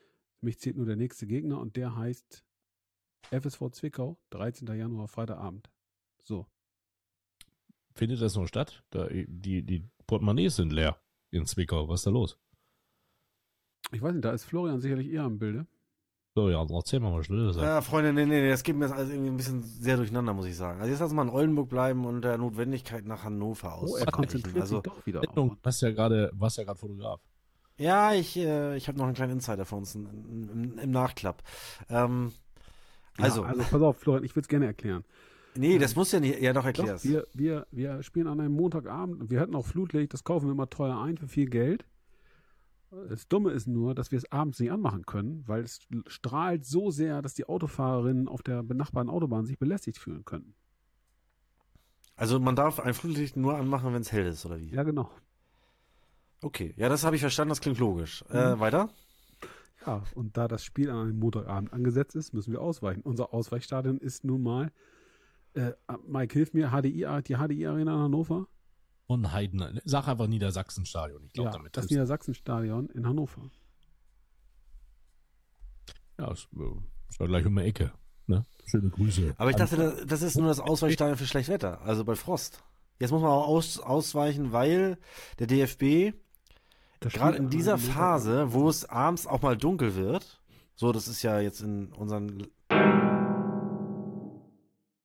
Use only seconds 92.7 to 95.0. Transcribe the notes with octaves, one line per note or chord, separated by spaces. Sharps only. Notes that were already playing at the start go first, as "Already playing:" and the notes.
G#2 B2 D#3 E3 G3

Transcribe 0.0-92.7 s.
mich zählt nur der nächste Gegner und der heißt FSV Zwickau, 13. Januar, Freitagabend. So. Findet das noch statt? Da, die, die Portemonnaies sind leer in Zwickau. Was ist da los? Ich weiß nicht, da ist Florian sicherlich eher im Bilde. So, ja, erzähl mal, was du das Ja, Freunde, nee, nee, nee, das geht mir jetzt alles irgendwie ein bisschen sehr durcheinander, muss ich sagen. Also jetzt lass mal in Oldenburg bleiben und der Notwendigkeit nach Hannover Oh, er konzentriert Also, sich doch wieder Sendung, auf. du hast ja gerade, warst ja gerade Fotograf. ja, ich, äh, ich habe noch einen kleinen Insider für uns im, im, im Nachklapp. Ähm, also, ja, also pass auf, Florian, ich will es gerne erklären. Nee, das muss ja nicht, ja doch Doch, erklär's. wir, wir, wir spielen an einem Montagabend und wir hätten auch Flutlicht, das kaufen wir immer teuer ein für viel Geld. Das Dumme ist nur, dass wir es abends nicht anmachen können, weil es strahlt so sehr, dass die Autofahrerinnen auf der benachbarten Autobahn sich belästigt fühlen können. Also man darf ein Flutlicht nur anmachen, wenn es hell ist, oder wie? Ja, genau. Okay, ja, das habe ich verstanden, das klingt logisch. Äh, weiter? Ja, und da das Spiel an einem Montagabend angesetzt ist, müssen wir ausweichen. Unser Ausweichstadion ist nun mal, äh, Mike, hilf mir, HDI, die HDI-Arena in Hannover? Und Heiden, sag einfach Niedersachsen-Stadion. Ich glaube, Ja, damit das ist, Niedersachsen-Stadion in Hannover. ja, ist, äh, ist ja gleich um die Ecke. Ne? Schöne Grüße. Aber ich dachte, das- ist nur das Ausweichstadion für Schlechtwetter, also bei Frost. Jetzt muss man auch aus, ausweichen, weil der DFB gerade in dieser Phase, wo es abends auch mal dunkel wird, so, das ist ja jetzt in unseren,